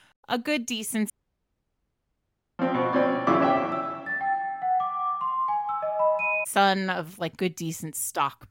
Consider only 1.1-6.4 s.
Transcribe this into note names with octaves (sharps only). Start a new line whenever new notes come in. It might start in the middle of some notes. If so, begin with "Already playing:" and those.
F3 C4
B2
C4 C#4 D5
F#2 C#3 E3 E4 F4 D6
C#4 E5 G5
E6
A6
G5
F#5
D6
C6
G#5
E6
D#5
B5
D#7